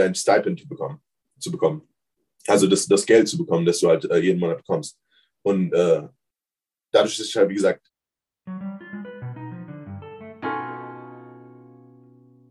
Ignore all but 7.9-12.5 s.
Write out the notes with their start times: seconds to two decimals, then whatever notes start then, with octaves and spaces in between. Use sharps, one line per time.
8.47 F#3
8.61 G3
8.81 F4
8.93 G#3
9.05 B4
9.22 B2
9.36 D#4
9.52 F3
9.68 D3
9.86 G2
10.02 A4
10.21 A3
10.42 B2 C#4 D#4 F4 A4